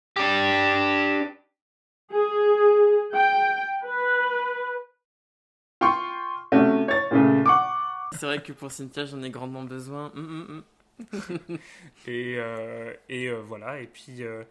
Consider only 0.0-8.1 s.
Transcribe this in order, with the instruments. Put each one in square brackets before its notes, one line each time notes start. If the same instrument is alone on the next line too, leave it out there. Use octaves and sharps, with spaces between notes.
[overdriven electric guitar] D4 G4
[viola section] G#4
G5
B4
[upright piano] F4 G5 C6 C#6
C3 A3 C#4 F#4
C#5 A6
A#2 C#3 A3
F#5 C#6 D6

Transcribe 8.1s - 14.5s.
C'est vrai que pour Cynthia, j'en ai grandement besoin. Hum, hum, hum. Et, euh, et euh, voilà. Et puis